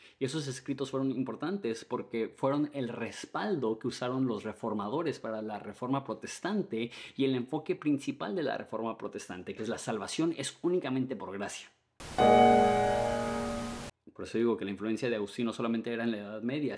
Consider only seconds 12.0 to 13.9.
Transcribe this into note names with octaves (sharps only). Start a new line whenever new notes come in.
A#2 G#3 A#4 F#5